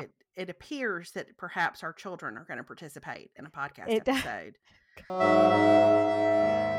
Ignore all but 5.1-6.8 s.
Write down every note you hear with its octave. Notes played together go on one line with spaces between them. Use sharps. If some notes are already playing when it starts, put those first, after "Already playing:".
Already playing: F#3
G#2 E5
G#2 E5
G#2
G#2
D#2